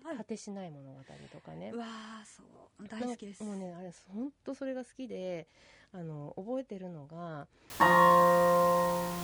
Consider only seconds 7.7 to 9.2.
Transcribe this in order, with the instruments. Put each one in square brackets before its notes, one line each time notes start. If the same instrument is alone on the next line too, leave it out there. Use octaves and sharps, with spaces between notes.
[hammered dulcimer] F3 A#5 C#6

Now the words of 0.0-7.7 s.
はい果てしない物語とかね。うわーそう。大好きです。もうねあれ本当それが好きであの覚えてるのが